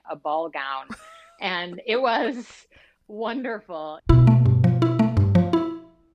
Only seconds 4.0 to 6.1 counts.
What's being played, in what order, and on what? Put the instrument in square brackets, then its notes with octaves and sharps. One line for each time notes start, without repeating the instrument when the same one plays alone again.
[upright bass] B2 [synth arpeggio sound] E4
[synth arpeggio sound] A3
G2
F3
E4
A3
G2
F3
E4